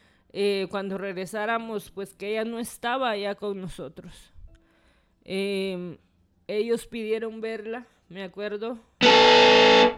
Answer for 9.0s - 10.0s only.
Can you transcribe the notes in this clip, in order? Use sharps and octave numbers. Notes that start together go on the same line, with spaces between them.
B3 A4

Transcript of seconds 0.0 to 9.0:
Eh, cuando regresáramos, pues que ella no estaba ya con nosotros. Em, ellos pidieron verla, me acuerdo,